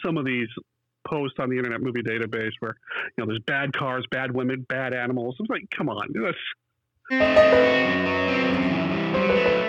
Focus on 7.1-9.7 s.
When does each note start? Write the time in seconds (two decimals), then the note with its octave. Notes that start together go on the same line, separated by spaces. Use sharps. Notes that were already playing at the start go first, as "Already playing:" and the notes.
Already playing: C4
7.20 A3 D#5
7.36 D#5
7.42 C4
7.52 B4
7.64 F#4
7.85 F#2
8.06 F#3
8.28 C4
8.50 F#2
8.71 E3
8.92 G3
9.14 F#3 C5
9.30 B4
9.36 A3
9.46 B4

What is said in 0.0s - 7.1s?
some of these posts on the Internet Movie Database where you know there's bad cars, bad women, bad animals. I'm like, come on, that's